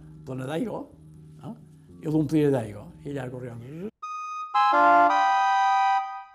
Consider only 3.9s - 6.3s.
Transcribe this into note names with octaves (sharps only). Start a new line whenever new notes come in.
D#6
G#5 C6 E6
D4 F4 F5
G5 B5 D#6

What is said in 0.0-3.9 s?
plena d'aigua, eh? i l'omplia d'aigua, i allà corrien.